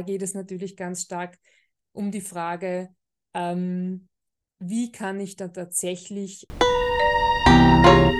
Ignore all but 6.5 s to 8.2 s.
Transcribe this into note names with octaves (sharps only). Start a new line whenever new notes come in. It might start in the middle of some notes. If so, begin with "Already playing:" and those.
B4 A#5
D5
C2 E3 B3 G4
F4 G4 G#4 C#5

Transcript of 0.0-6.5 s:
geht es natürlich ganz stark um die Frage, ähm, wie kann ich da tatsächlich